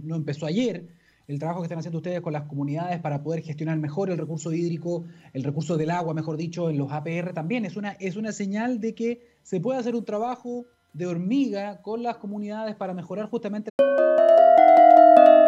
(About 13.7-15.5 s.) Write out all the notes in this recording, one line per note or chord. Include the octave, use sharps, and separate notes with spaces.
C4 C#5
F4 D#5
C4 E5
E5
G#4 F5
D#4 F#5
E5
D#4 F5
F5
D#4 E5
C4 D#5
E5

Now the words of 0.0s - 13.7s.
no empezó ayer, el trabajo que están haciendo ustedes con las comunidades para poder gestionar mejor el recurso hídrico, el recurso del agua, mejor dicho, en los APR también. Es una, es una señal de que se puede hacer un trabajo de hormiga con las comunidades para mejorar justamente